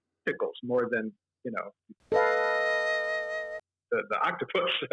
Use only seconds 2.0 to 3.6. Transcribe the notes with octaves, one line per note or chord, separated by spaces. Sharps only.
A4 B4 D#5 F5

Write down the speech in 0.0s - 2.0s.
tentacles more than you know